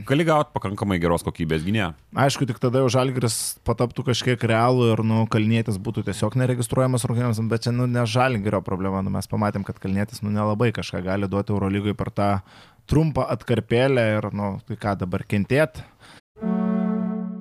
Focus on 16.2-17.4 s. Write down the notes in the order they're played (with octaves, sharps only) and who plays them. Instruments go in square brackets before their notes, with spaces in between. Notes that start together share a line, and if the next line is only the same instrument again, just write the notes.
[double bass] F#3 A3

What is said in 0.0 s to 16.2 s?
gali gauti pakankamai geros kokybės gynėją. Aišku, tik tada jau Žalgiris pataptų kažkiek realų ir, nu, Kalnietis būtų tiesiog neregistruojamas rungtynėms, bet čia, nu, ne Žalgirio problema, nu, mes pamatėm, kad Kalnietis, nu, nelabai kažką gali duoti Eurolygui per tą trumpą atkarpėlę ir, nu, tai ką dabar kentėti.